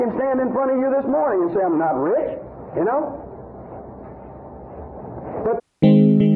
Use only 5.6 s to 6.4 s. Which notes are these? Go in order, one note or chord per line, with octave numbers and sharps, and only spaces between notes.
D#3 G#3 C4
D#3 G#3